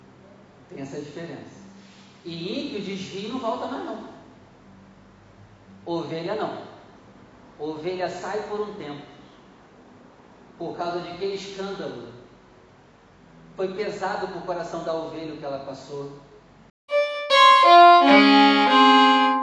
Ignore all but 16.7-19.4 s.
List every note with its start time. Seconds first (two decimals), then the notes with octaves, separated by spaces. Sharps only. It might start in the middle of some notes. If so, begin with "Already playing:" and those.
16.90 D5
17.30 C#5 C6
17.64 F4
18.02 G#3 C#4
18.68 C4 G#4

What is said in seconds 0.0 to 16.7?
Tem essa diferença. E ímpio desvia e não volta mais não. Ovelha não. Ovelha sai por um tempo. Por causa de aquele escândalo. Foi pesado para o coração da ovelha o que ela passou.